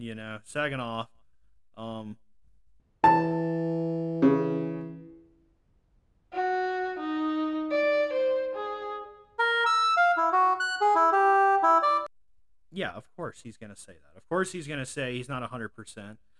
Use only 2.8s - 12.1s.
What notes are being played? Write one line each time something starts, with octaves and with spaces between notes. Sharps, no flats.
E3 A5
C#3
F#4
D#4
D5
C5
G#4
A#4
E6
F5
E4
F#4
F#6
G#4
E4
G4
E4
D5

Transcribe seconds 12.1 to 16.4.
yeah, of course he's gonna say that. Of course he's gonna say he's not hundred percent,